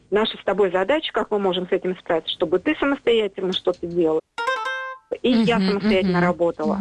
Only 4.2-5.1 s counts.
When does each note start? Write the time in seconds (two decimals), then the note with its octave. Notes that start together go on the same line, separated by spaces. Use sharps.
4.38 A#4
4.47 C5
4.56 A4
4.65 C5